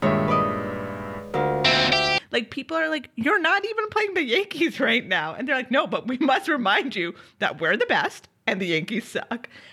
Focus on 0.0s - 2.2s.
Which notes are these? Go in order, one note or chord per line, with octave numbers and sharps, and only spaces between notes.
G2 A#2 D#3 G#3 C#5 E5
B4 D5 D#5
D2 F4 A#4
D#2 C4 E5
G4 E5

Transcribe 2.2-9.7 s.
Like people are like, you're not even playing the Yankees right now. And they're like, no, but we must remind you that we're the best and the Yankees suck.